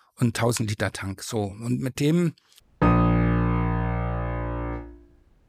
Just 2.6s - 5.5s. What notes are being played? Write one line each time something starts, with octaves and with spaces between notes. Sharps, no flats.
A#1 D#6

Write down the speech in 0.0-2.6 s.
Und 1000 Liter Tank. So. Und mit dem